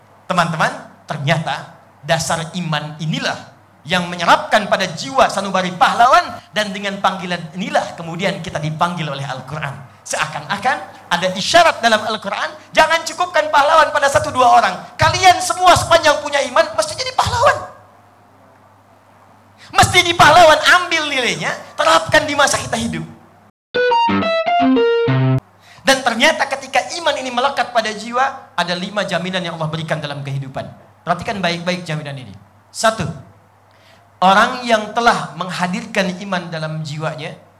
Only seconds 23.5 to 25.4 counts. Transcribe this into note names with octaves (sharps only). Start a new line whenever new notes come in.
B4
A#5
G2
E5
F5
C4
A#4
C3